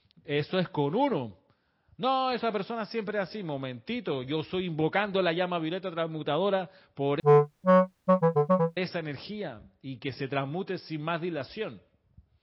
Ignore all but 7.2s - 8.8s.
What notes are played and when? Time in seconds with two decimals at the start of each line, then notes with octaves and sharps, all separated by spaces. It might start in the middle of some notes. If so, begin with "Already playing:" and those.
7.26 D3
7.66 F#3
8.08 F#3
8.23 E3
8.36 D3
8.49 F#3
8.59 E3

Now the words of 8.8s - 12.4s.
esa energía y que se transmute sin más dilación.